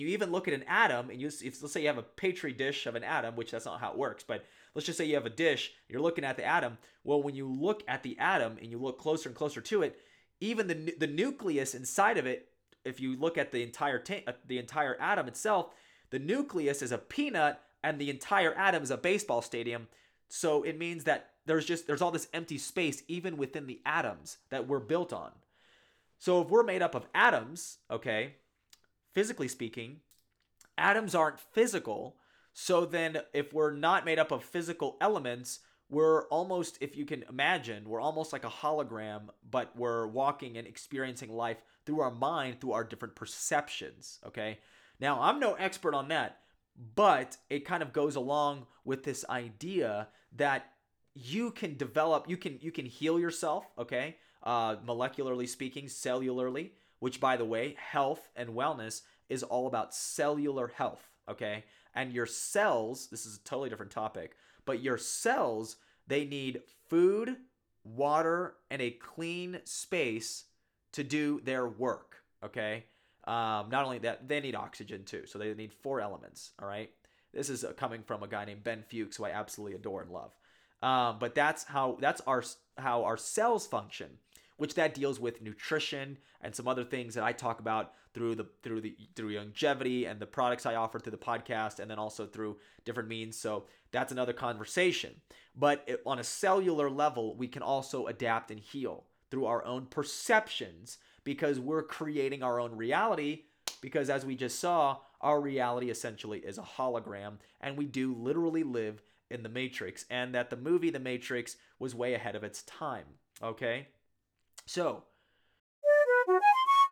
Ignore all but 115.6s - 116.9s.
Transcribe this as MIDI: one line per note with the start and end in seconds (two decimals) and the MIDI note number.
115.84 116.01 74
116.06 116.22 71
116.27 116.38 66
116.41 116.51 80
116.53 116.64 84
116.66 116.82 85